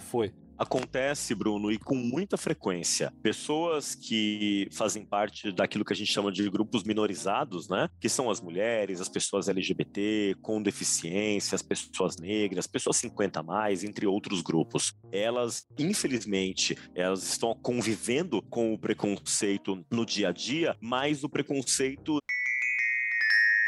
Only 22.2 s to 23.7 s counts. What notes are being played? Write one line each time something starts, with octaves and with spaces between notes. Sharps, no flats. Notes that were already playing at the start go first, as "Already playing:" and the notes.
B6 C#7
C7 D7
C#7 D#7
A#6 C7
A#6
A6
G#6 A#6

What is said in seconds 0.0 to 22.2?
foi? Acontece, Bruno, e com muita frequência. Pessoas que fazem parte daquilo que a gente chama de grupos minorizados, né? Que são as mulheres, as pessoas LGBT, com deficiência, as pessoas negras, pessoas 50 a mais, entre outros grupos. Elas, infelizmente, elas estão convivendo com o preconceito no dia a dia, mas o preconceito